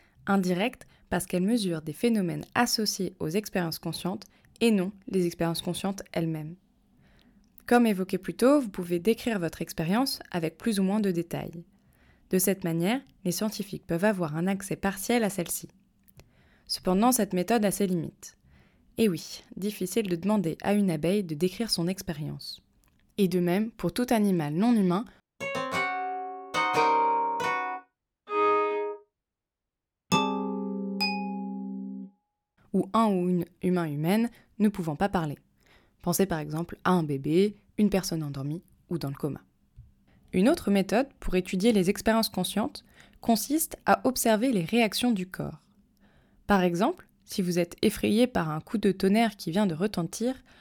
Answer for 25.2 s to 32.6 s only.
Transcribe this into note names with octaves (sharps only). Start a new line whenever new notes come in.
C#5
C4
C#4 F#4 G4 F#5
D#4 F#4 C5 D#5 F#5
G3 C#4 D#4 A#4 C5 G5
F#4 B4
D#4 G#4
G3 C4 G#4 A5 D6
G#5